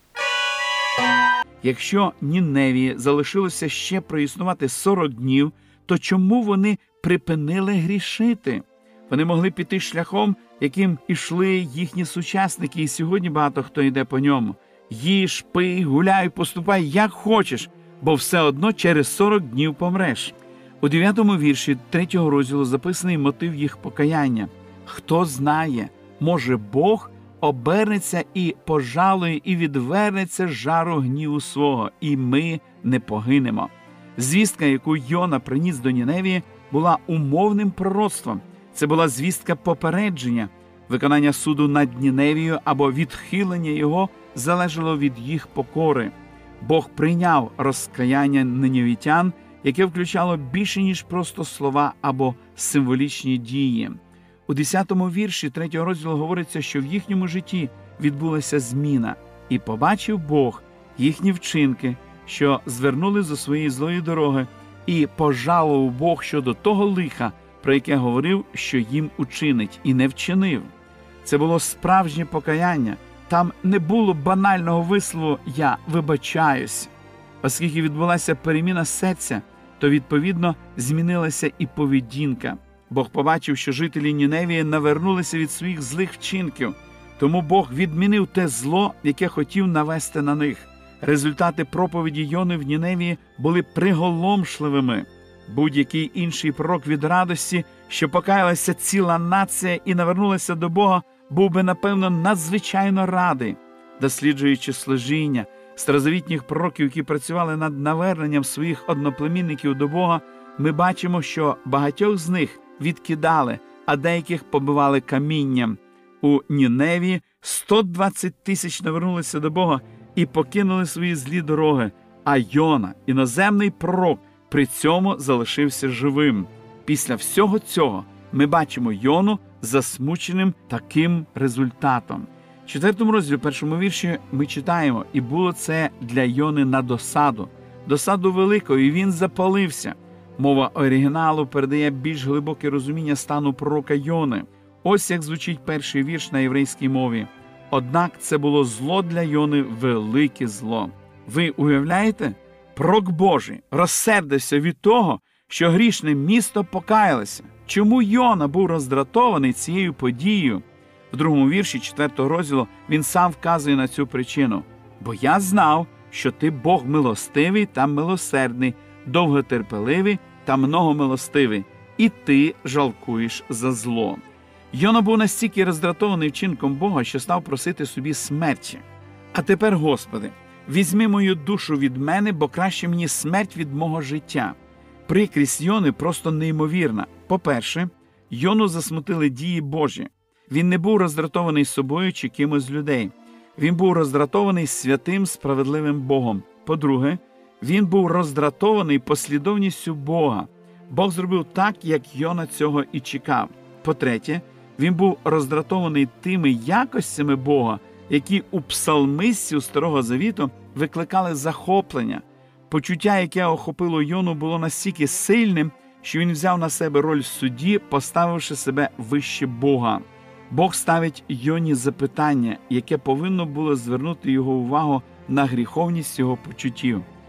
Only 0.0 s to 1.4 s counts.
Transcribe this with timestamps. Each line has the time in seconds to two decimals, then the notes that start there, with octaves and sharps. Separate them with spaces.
0.17 B4 C#5 D5 G#5
0.59 B5
0.98 B3 A#5 G6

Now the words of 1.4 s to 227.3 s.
якщо Ніневії залишилося ще проіснувати 40 днів, то чому вони припинили грішити? Вони могли піти шляхом, яким ішли їхні сучасники, і сьогодні багато хто йде по ньому. Їж, пий, гуляй, поступай, як хочеш, бо все одно через 40 днів помреш. У дев'ятому вірші третього розділу записаний мотив їх покаяння. Хто знає, може Бог обернеться і пожалує, і відвернеться жару гніву свого, і ми не погинемо. Звістка, яку Йона приніс до Ніневії, була умовним пророцтвом. Це була звістка попередження, виконання суду над Ніневією або відхилення його залежало від їх покори. Бог прийняв розкаяння нинівітян, яке включало більше, ніж просто слова або символічні дії. У 10-му вірші 3 розділу говориться, що в їхньому житті відбулася зміна, і побачив Бог їхні вчинки, що звернули зо своєї злої дороги, і пожалував Бог щодо того лиха, про яке говорив, що їм учинить, і не вчинив. Це було справжнє покаяння. Там не було банального вислову Я вибачаюсь. Оскільки відбулася переміна серця, то відповідно змінилася і поведінка. Бог побачив, що жителі Ніневії навернулися від своїх злих вчинків, тому Бог відмінив те зло, яке хотів навести на них. Результати проповіді Йони в Ніневії були приголомшливими. Будь-який інший пророк від радості, що покаялася ціла нація і навернулася до Бога, був би, напевно, надзвичайно радий, досліджуючи служіння старозавітніх пророків, які працювали над наверненням своїх одноплемінників до Бога, ми бачимо, що багатьох з них відкидали, а деяких побивали камінням. У Ніневі 120 тисяч навернулися до Бога і покинули свої злі дороги. А Йона, іноземний пророк, при цьому залишився живим. Після всього цього ми бачимо Йону засмученим таким результатом. В четвертому розділі, першому вірші, ми читаємо, і було це для Йони на досаду, досаду великою, і він запалився. Мова оригіналу передає більш глибоке розуміння стану пророка Йони. Ось як звучить перший вірш на єврейській мові. Однак це було зло для Йони велике зло. Ви уявляєте? Пророк Божий розсердився від того, що грішне місто покаялося. Чому Йона був роздратований цією подією? В другому вірші 4 розділу він сам вказує на цю причину. Бо я знав, що ти Бог милостивий та милосердний, довготерпеливий та многомилостивий, і ти жалкуєш за зло. Йона був настільки роздратований вчинком Бога, що став просити собі смерті. А тепер, Господи, візьми мою душу від мене, бо краще мені смерть від мого життя. Прикрість Йони просто неймовірна. По-перше, Йону засмутили дії Божі. Він не був роздратований собою чи кимось людей. Він був роздратований святим справедливим Богом. По-друге, він був роздратований послідовністю Бога. Бог зробив так, як Йона цього і чекав. По-третє, він був роздратований тими якостями Бога, які у псалмистів Старого Завіту викликали захоплення. Почуття, яке охопило Йону, було настільки сильним, що він взяв на себе роль судді, поставивши себе вище Бога. Бог ставить Йоні запитання, яке повинно було звернути його увагу на гріховність його почуттів.